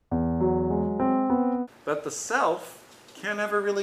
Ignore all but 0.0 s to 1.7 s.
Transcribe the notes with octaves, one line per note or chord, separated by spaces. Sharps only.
E2
F#3
G#3
C4
B3